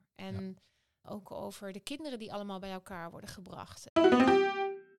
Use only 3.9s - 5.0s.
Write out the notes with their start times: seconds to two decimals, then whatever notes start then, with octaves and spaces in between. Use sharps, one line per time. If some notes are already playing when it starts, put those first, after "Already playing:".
3.96 E4
4.04 F#4
4.12 B3
4.20 C4
4.27 G4